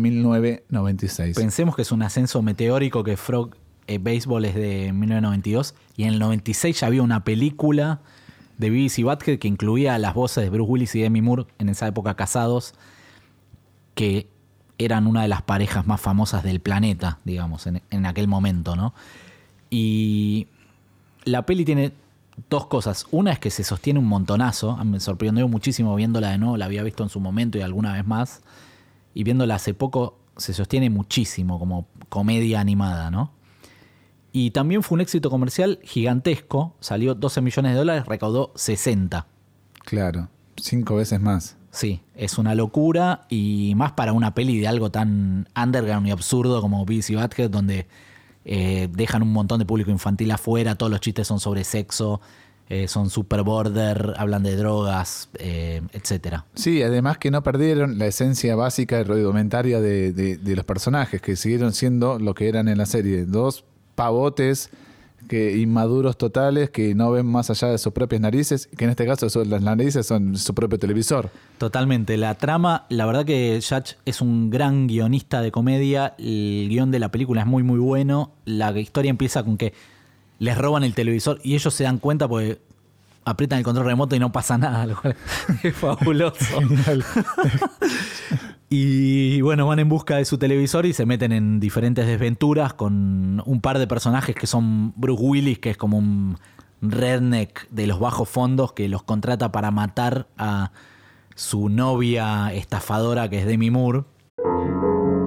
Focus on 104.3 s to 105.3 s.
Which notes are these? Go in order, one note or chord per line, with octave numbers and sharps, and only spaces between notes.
B4
F2 A#4
F#1
G#3 B4
F#1